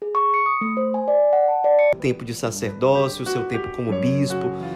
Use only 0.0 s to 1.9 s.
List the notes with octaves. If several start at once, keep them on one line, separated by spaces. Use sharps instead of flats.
G#4
C#6
C#7
D#6
A3
C5
G#5
D5
F#5
A5
D5
C#7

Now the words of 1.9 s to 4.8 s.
tempo de sacerdócio, o seu tempo como bispo,